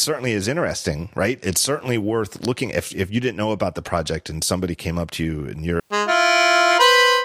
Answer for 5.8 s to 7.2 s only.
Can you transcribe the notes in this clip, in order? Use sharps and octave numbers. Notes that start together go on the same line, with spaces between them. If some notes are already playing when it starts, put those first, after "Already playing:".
G#3
E4 F4
B4 C5 B5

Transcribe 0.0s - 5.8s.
certainly is interesting right? It's certainly worth looking if if you didn't know about the project and somebody came up to you and you're